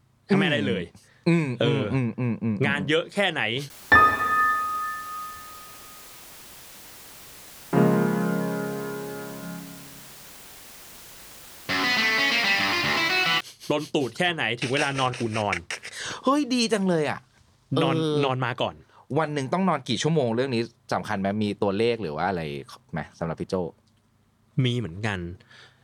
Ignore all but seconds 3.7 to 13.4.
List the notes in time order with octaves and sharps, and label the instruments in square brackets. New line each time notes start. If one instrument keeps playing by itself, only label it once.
[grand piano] D#6 A6
[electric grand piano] C#3 G#3 [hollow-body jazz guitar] F3 A#3
[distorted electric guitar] F#2
B3
A3
C#4
A#3
G3
G2
F4
D2
E4
F#4
E3